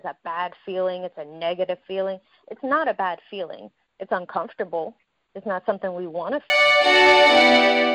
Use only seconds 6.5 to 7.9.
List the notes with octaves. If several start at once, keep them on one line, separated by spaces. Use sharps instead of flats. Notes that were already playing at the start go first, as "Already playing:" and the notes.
Already playing: D5 F#5
D4 F#4 A4 D5 F#5
B3 E4 G4